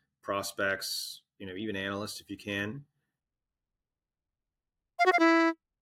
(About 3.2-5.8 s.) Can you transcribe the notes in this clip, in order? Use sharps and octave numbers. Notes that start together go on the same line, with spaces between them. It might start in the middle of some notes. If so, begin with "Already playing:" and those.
F5
F#4
F5
E4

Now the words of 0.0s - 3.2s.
prospects, you know, even analysts if you can,